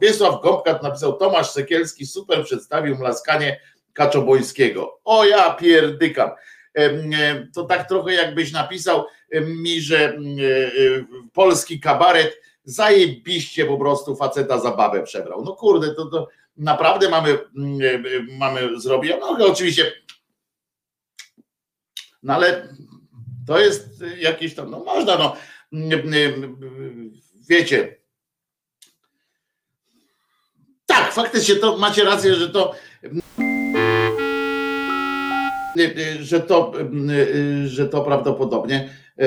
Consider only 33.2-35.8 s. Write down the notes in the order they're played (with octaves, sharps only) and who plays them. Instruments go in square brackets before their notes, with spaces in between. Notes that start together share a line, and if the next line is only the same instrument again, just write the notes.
[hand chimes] A#3 C#4 C7
[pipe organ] A2 F4 [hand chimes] A4
[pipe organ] C#4
[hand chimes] F#4 E6
G5 F6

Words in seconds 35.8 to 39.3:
że to, że to prawdopodobnie